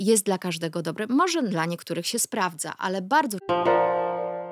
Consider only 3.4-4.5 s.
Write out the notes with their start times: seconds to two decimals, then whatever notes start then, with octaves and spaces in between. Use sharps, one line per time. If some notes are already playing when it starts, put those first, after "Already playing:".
Already playing: G4
3.49 F3
3.65 F3 A#4 D5 F#5 A#5